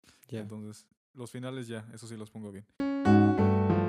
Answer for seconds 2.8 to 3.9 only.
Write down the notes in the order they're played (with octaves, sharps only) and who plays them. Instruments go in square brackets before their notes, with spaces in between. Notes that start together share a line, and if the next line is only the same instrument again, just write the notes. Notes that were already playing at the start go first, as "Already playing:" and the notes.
Already playing: [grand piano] C#4
[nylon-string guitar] G#2 [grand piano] F#4
[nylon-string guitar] G2 [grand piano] A3
[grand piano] F3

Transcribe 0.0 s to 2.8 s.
Ya, Entonces, los finales ya, eso sí los pongo bien.